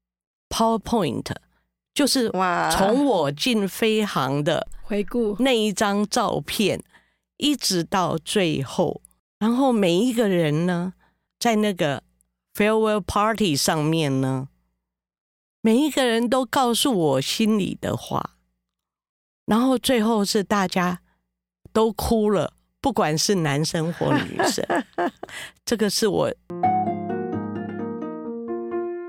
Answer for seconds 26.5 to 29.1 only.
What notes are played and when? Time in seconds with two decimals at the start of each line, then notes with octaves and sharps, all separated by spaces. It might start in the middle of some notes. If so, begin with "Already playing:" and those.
Already playing: F3
26.63 G#2 F#5
26.86 F3 F5
27.09 A#3 F#4
27.32 G#2 D#4
27.55 F3 F4
27.69 F4
27.79 A#3 D#4
28.02 A#3 D#4
28.25 A#3
28.48 F4
28.71 F4